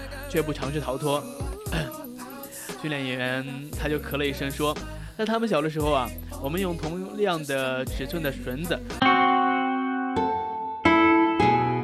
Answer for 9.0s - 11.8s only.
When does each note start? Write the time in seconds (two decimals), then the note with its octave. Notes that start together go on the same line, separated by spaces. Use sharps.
9.02 C4 F#4
10.16 A4
10.85 E4 A4
11.40 B2 G#4